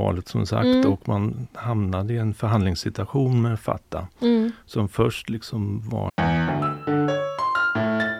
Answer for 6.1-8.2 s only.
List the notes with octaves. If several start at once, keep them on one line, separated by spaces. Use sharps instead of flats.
E2
D2
E6
D3
C#5
C6
F6
A2
A6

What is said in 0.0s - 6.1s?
valet som sagt mm. och man hamnade i en förhandlingssituation med Fatah. Mm. Som först liksom var